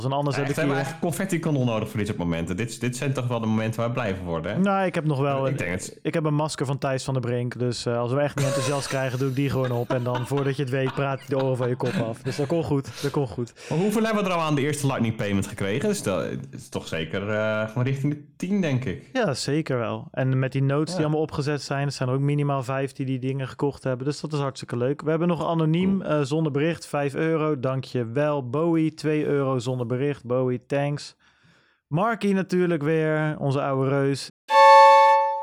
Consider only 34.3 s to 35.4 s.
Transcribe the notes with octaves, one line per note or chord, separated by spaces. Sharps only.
C#5 A5